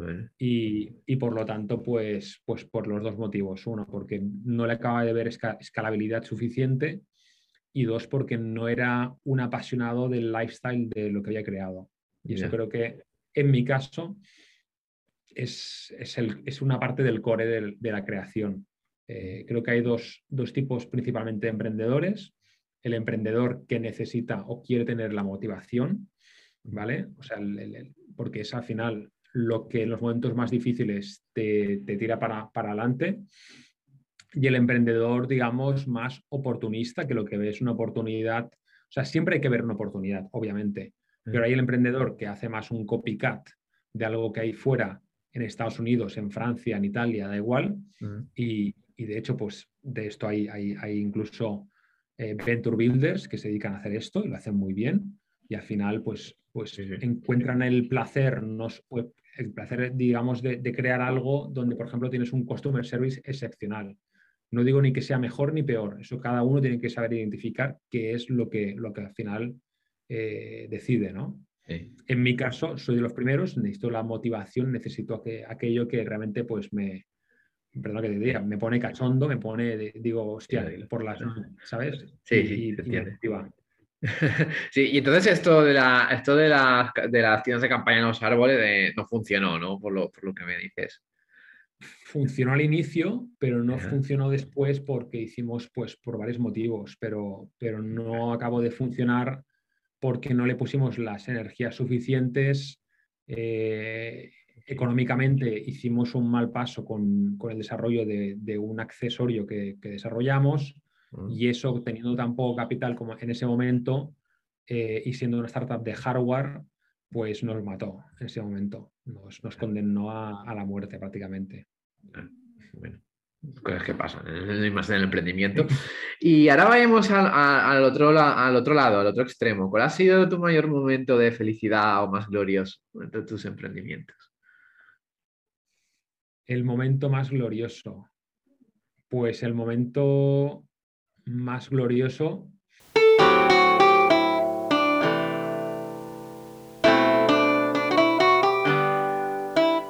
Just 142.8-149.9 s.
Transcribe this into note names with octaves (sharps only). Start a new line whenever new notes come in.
A4
A2 F#3 C4 G4
F#4
G4
E4
D4
C3 E3 A3
B2 A3 C4 E4
D4
D4
F#4
E4
F#4
G4
D3 G3 B3 D4
E4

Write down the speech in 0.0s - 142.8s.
y, por lo tanto, pues, pues por los dos motivos. Uno, porque no le acaba de ver escalabilidad suficiente y dos, porque no era un apasionado del lifestyle de lo que había creado. Y eso creo que, en mi caso, es, una parte del core de la creación. Eh, creo que hay dos, tipos principalmente de emprendedores. El emprendedor que necesita o quiere tener la motivación, ¿vale? O sea, porque es al final lo que en los momentos más difíciles te, tira para, para adelante. Y el emprendedor, digamos, más oportunista, que lo que ve es una oportunidad. O sea, siempre hay que ver una oportunidad, obviamente. Pero hay el emprendedor que hace más un copycat de algo que hay fuera en Estados Unidos, en Francia, en Italia, da igual. y, de hecho, pues de esto hay, hay, incluso eh, venture builders que se dedican a hacer esto y lo hacen muy bien. Y al final, pues, pues encuentran el placer, nos, el placer, digamos, de, crear algo donde, por ejemplo, tienes un customer service excepcional. No digo ni que sea mejor ni peor, eso cada uno tiene que saber identificar qué es lo que, lo que al final eh, decide, ¿no? En mi caso, soy de los primeros, necesito la motivación, necesito aquello que realmente pues me, perdón que te diga, me pone cachondo, me pone, digo, hostia, por las, ¿sabes? Sí, sí, sí, y entonces esto de la, esto de, la, de las tiendas de campaña en los árboles no funcionó, ¿no? Por lo, por lo, que me dices. Funcionó al inicio, pero no funcionó después porque hicimos, pues, por varios motivos, pero, pero no acabó de funcionar porque no le pusimos las energías suficientes eh, económicamente hicimos un mal paso con, el desarrollo de, un accesorio que, desarrollamos mm. y eso teniendo tan poco capital como en ese momento eh, y siendo una startup de hardware, pues nos mató en ese momento, nos, nos condenó a, la muerte prácticamente. Ah, bueno, cosas que pasan, más en el emprendimiento. Y ahora vayamos al, otro, al otro lado, al otro extremo. ¿Cuál ha sido tu mayor momento de felicidad o más glorioso entre tus emprendimientos? El momento más glorioso. Pues el momento más glorioso,